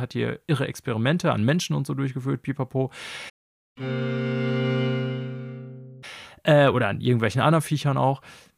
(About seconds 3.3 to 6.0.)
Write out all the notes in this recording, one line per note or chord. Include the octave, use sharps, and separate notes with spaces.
C3 A#3